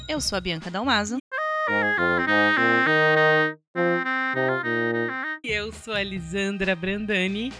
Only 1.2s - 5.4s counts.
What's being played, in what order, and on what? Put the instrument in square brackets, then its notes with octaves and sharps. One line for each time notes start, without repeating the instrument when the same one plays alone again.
[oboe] C5
D#5
[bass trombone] G#2 [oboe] A#4
[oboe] G#4
[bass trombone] F2 [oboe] F4
[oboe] C4
[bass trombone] G#2 [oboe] D#4
[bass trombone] A#2 [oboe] C4
[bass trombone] D#3 [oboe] D#4
[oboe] D#4
[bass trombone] F3 [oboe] C4
[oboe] C4
[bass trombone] C3 [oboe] D#4
[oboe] F4
[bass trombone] A#2 [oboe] D#4
[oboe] D#4
C4
D#4